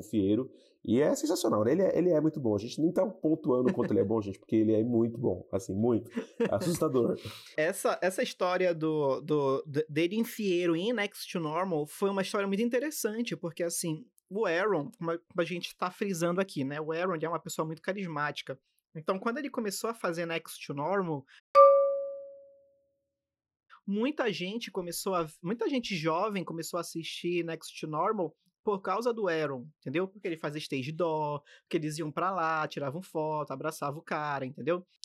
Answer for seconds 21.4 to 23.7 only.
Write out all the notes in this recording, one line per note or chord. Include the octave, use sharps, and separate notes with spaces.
C#5 D6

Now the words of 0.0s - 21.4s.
Fiero, e é sensacional, né? ele é, ele é muito bom. A gente nem tá pontuando o quanto ele é bom, gente, porque ele é muito bom, assim, muito. Assustador. Essa, essa história do, do- dele em Fiero em Next to Normal foi uma história muito interessante, porque, assim, o Aaron, como a, gente tá frisando aqui, né, o Aaron é uma pessoa muito carismática. Então, quando ele começou a fazer Next to Normal,